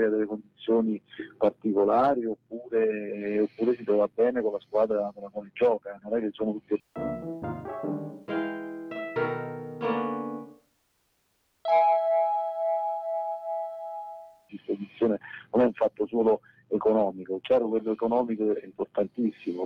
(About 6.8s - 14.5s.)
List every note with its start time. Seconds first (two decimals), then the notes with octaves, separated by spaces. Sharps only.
6.96 C#2 D3 F3 A#3 B3 E5
7.22 E3
7.42 D#2 G#2 C3 D#4 F4 F5
7.65 G4 G#4 C#5 E5
7.83 D3 D#3 G3 G#3 C#4 D4
8.28 E3 G#3 F5 G5
8.91 E5
9.16 B2 D#3 A4 A#4
9.81 D3 A#3 B3 C#4
11.65 E5 G#5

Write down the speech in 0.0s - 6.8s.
ha delle condizioni particolari oppure, oppure si trova bene con la squadra con la quale gioca, non è che sono tutti a